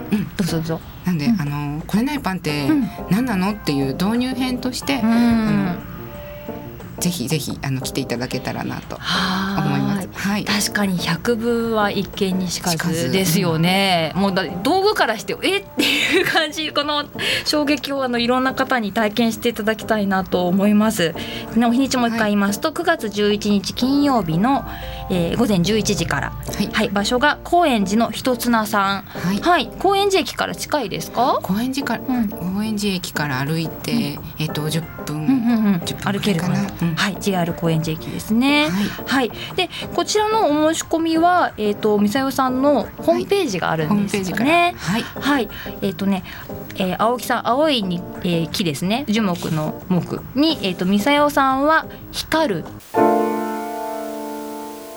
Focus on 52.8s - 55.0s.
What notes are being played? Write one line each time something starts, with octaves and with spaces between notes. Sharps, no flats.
A3 D4 F4 A#4 F5 A5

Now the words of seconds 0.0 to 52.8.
うん、どうぞどうぞ。なんで、うん、あのこれないパンって何なのっていう導入編として、あのぜひぜひあの来ていただけたらなと思います。はい、確かに百分は一見にしかずですよね。もうだ道具からしてえ？っていう感じ。この衝撃をあのいろんな方に体験していただきたいなと思います。ね、お日にちもう一回言いますと、はい、9月11日金曜日の、えー、午前11時から、はい、はい、場所が高円寺のひとつなさん、はい、はい、高円寺駅から近いですか？高円寺から、うん、高円寺駅から歩いて、うん、えっ、と10分、うんうんうん、歩けるかな、うん、はい。JR 高円寺駅ですね。はい、でこちらのお申し込みはえっ、ー、とみさよさんのホームページがあるんですよね。はい、はい、えっ、ー、とね、えー、青木さん青いに、えー、木ですね樹木の木にえっ、ー、とみさよさんは光る